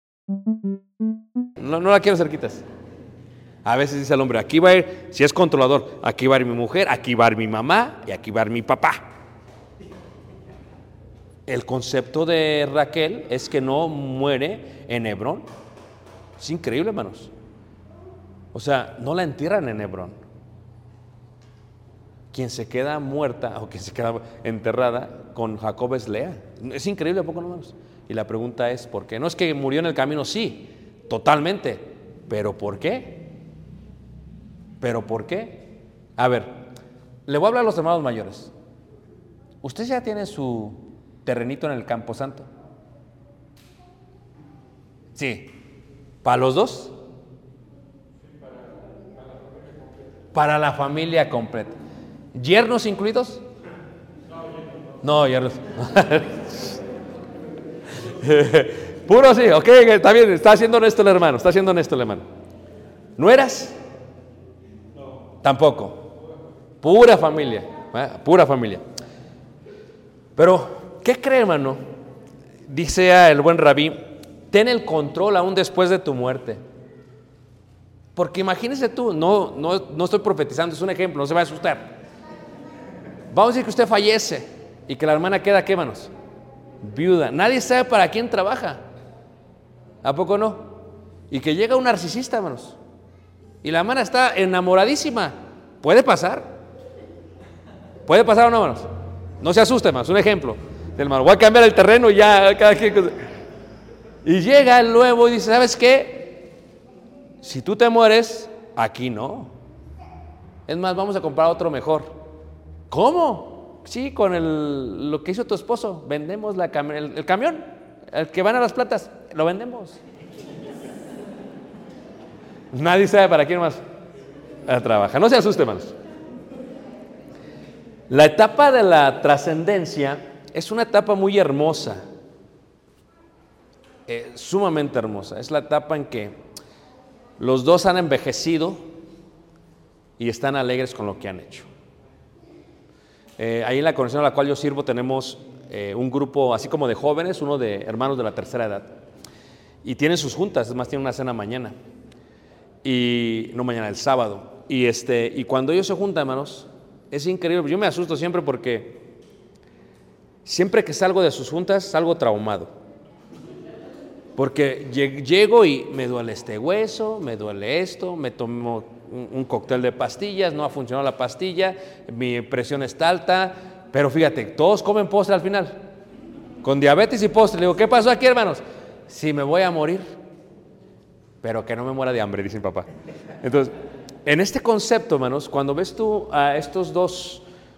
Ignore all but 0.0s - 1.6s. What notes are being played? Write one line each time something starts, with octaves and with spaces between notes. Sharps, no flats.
G3
A3
G3
A3
B3